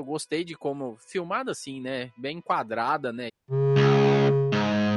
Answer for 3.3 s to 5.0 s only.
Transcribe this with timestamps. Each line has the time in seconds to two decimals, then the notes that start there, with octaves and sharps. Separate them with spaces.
3.51 C#3
3.76 C#2
4.52 G#2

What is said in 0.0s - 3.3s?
Eu gostei de como. Filmada assim, né? Bem enquadrada, né?